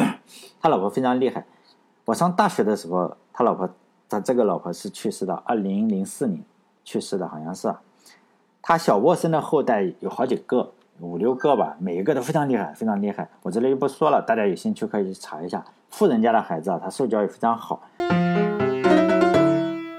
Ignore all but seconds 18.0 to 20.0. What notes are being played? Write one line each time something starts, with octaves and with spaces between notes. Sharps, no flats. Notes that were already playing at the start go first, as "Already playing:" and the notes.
Already playing: F4
F3
G#3
C3
F#3 F4
D#4
E4
F#3 E4
F4
D3 E4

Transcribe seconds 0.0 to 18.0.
他老婆非常厉害。我上大学的时候，他老婆，他这个老婆是去世的，二零零四年去世的，好像是。他小沃森的后代有好几个，五六个吧，每一个都非常厉害，非常厉害。我这里就不说了，大家有兴趣可以去查一下。富人家的孩子啊，他受教育非常好，